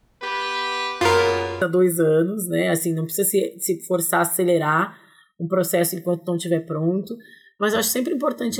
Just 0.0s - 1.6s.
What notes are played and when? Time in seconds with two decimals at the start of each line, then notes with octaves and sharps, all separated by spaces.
0.22 B3 G4 B4
1.01 F#2 A#2 C#3 B3 F4 A#4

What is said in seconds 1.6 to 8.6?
a dois anos, né? Assim, não precisa se, se forçar a acelerar um processo enquanto não estiver pronto. Mas eu acho sempre importante